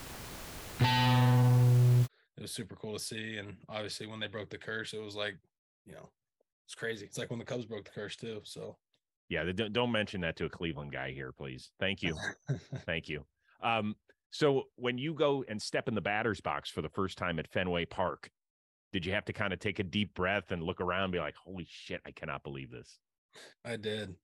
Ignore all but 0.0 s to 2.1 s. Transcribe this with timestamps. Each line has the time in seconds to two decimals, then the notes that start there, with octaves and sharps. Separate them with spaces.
0.81 B2 A5